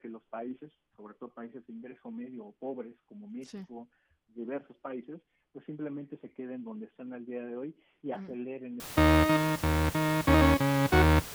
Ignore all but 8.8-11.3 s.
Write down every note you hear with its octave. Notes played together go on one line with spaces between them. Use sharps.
D#2 D#4
D#3
D#2
D#3
D#2 C#4
D#4
C#4
C#3
D#2 F#4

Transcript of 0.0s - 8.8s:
que los países, sobre todo países de ingreso medio o pobres como México, diversos países, pues simplemente se queden donde están al día de hoy y aceleren